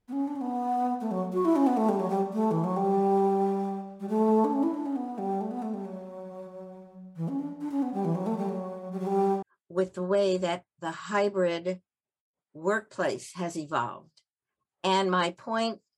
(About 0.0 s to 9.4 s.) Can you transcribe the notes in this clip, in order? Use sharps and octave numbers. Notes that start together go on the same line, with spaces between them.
B3
C#4
D4
C#4
B3
A3
F#3
F#4
E4
C#4
B3
A3
G3
F#3
G3
A3
E3
F#3
G3
G3
A3
D4
C#4
E4
D4
C#4
B3
G3
A3
B3
A3
G3
F#3
E3
C#4
D4
D4
C#4
B3
G3
E3
F#3
A3
G3
F#3
G3
F#3
G3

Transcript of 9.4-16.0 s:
with the way that the hybrid workplace has evolved. And my point